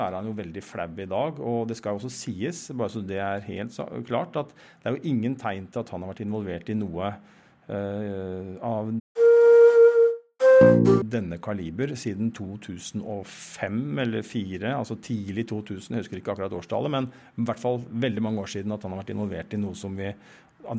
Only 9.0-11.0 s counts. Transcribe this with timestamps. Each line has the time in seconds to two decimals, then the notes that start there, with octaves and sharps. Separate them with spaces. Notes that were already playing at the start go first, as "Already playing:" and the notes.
9.17 A#4
10.41 C5
10.61 A#1
10.86 G4